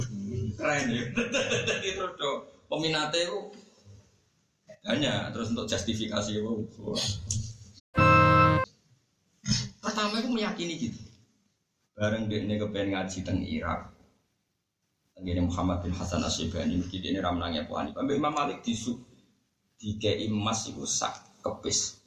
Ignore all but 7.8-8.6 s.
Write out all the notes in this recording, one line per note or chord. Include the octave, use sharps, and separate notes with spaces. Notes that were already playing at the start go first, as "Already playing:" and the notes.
F#2 A#2 D#3 C5 E6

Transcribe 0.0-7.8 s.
Keren ya. Jadi terus peminatnya itu hanya terus untuk justifikasi wow.